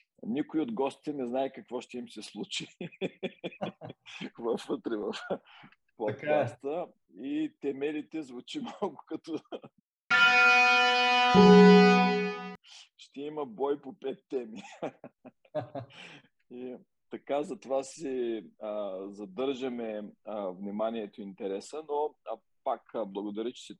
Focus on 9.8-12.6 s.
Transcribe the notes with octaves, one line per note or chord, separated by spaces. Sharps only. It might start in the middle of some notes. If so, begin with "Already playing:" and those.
B3 F6 A6
F#3 G#4